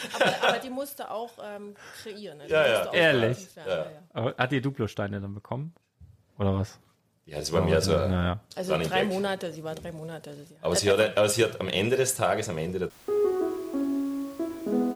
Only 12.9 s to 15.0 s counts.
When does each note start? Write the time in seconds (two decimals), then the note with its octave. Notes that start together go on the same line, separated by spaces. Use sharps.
13.08 G#4
13.24 F#4
13.41 E4
13.73 C#4
14.39 E4
14.66 G#3
14.72 B3